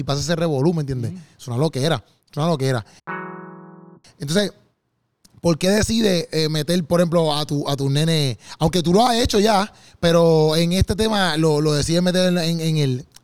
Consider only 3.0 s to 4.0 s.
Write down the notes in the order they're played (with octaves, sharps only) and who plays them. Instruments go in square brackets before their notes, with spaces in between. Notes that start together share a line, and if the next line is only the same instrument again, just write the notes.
[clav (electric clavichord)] E3 F#3 G#3 F#4